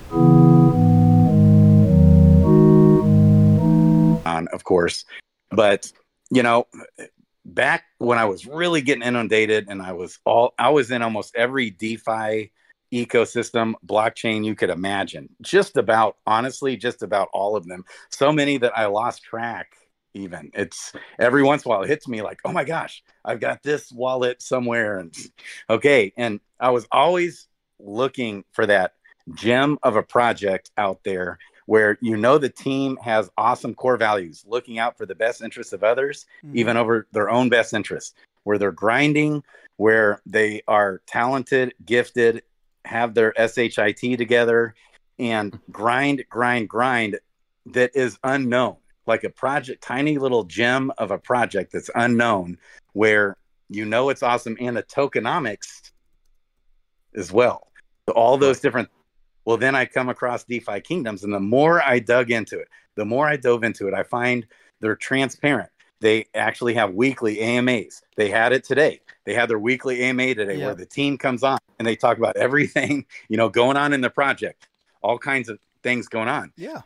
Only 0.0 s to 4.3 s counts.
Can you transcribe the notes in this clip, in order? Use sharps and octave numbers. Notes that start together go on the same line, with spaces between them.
C#3 E3 B3 E4 G#4
G#2 E3 B3
G#2 D#3 G#3
E2 D#3 F#3
D#3 G#3 D#4 F#4
G#2 D#3 G#3
E3 A3 D#4